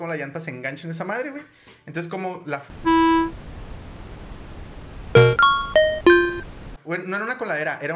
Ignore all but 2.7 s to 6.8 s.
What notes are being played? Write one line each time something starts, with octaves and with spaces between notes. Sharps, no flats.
E4
B2 A#4
C#6 F6
D#5
F4 G6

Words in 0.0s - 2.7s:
como la llanta se engancha en esa madre, güey. Entonces, como la.